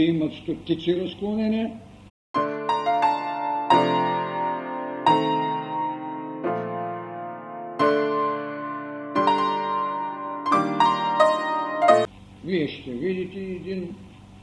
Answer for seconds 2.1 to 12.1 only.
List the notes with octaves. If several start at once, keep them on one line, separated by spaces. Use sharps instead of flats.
D3 A3 D4 C6
A#5
F5
A5
C3 F3 A3 D4 A#5
D#3 A3 C4 A#5
A#2 F3 A3
D3 A3 D4 C6
D3 G3 D4 C6
A#5
C6
C6
D#3 G3 A#3 D4 D6
A#5
C6
D#5
F5
A#2 A3 D#5